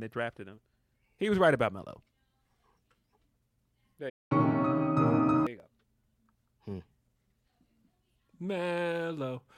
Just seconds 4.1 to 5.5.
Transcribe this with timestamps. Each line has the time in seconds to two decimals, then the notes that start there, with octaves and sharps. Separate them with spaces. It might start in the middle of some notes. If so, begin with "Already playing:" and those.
4.31 C3 D#3 A#3 C#4 C#6
4.64 D#6
4.97 C3 D#3 A#3 C#4 D#6
5.29 D#6